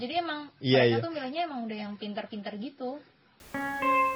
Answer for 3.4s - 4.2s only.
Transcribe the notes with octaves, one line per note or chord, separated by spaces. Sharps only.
C#4
C5